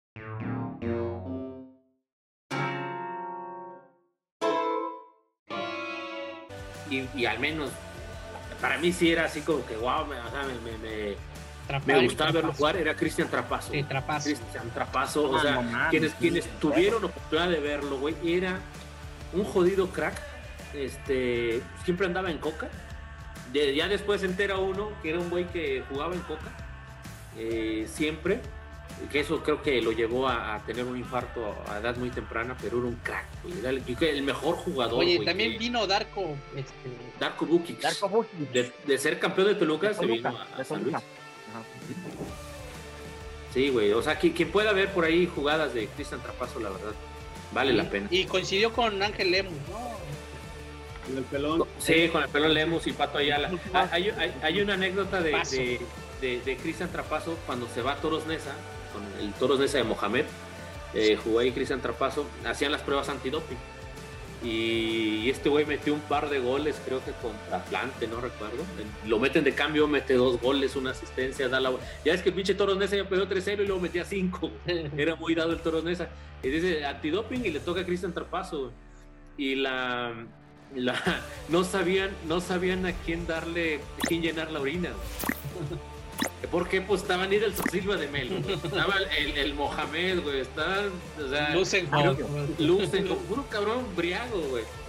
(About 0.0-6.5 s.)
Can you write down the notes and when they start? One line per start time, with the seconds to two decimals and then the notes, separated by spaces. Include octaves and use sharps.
0.16 A2
0.40 D1 A#2
0.82 F#2 A#2
1.25 C3
2.51 C#3 F3 F#3 C4
4.41 E4 A4 B4 C5
5.50 C#4 E4 F4 D5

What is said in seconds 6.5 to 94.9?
y, y al menos para mí sí era así como que, wow, me, o sea, me, me- me- Trapazo. me gustaba verlo jugar, era Cristian Trapazo. Sí, Trapazo. Cristian Trapazo, o Ah, sea, quienes, sí, quienes tuvieron oportunidad de verlo, güey, era un jodido crack, este, siempre andaba en coca, De- ya después se entera uno que era un güey que jugaba en coca, eh, siempre, que eso creo que lo llevó a, a tener un infarto a edad muy temprana, pero era un crack, güey. Era el, mejor jugador. Oye, güey, también que- vino Darko, este, Darko Bukic. Darko Bukic. De, de ser campeón de Toluca, De se vino a, a San Luis. Ajá. Sí, güey. O sea, que, quien pueda ver por ahí jugadas de Cristian Trapazo, la verdad, vale la pena. y coincidió con Ángel Lemus, ¿no? Con el pelón. Sí, con el pelo Lemos y Pato Ayala. Ah, Hay, hay- hay una anécdota de, Paso. de, de, de Cristian Trapazo cuando se va a Toros Nesa, con el Toros Nesa de Mohamed. Eh, jugó ahí Cristian Trapazo, hacían las pruebas antidoping. Y este güey metió un par de goles, creo que contra Atlante, no recuerdo. Lo meten de cambio, mete dos goles, una asistencia, da la. Ya es que el pinche Toros Nesa ya perdió 3-0 y luego metía 5. Era muy dado el Toros Nesa. Y dice antidoping y le toca a Cristian Trapazo. Y la, la- no sabían, no sabían a quién darle, a quién llenar la orina. Porque pues estaban Nidelson Silva de Melo, güey. estaba el, el Mohamed, güey, estaban, o sea, Lucen creo- Hawk, Lucen, como puro cabrón briago, güey.